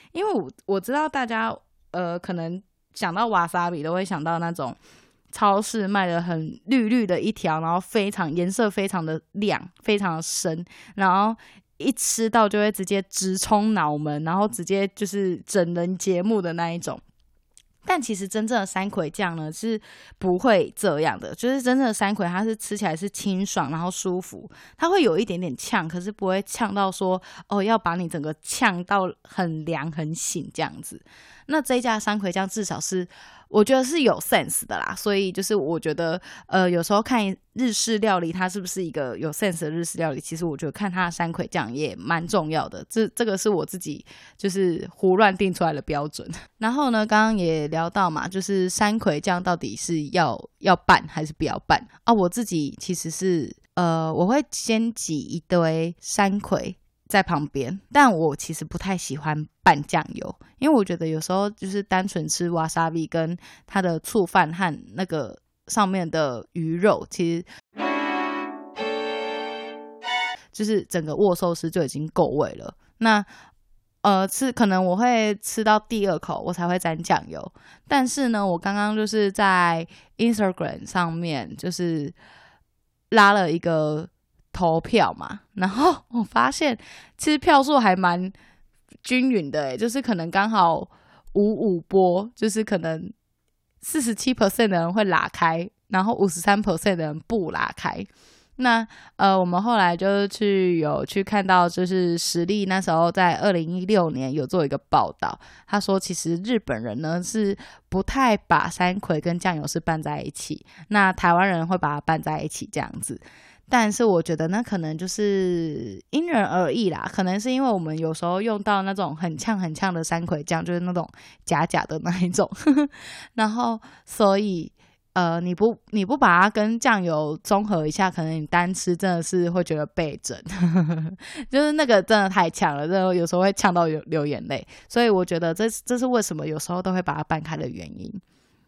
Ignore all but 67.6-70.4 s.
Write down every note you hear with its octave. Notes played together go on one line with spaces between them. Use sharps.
A3 C#4 D4 E4 F#4 G4
A#3 D4 A4 C#5 G5
F#5 A#5 B5 F#6 A6 C#7